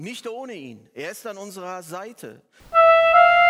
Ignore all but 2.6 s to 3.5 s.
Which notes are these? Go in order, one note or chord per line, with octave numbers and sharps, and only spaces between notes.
E5
F5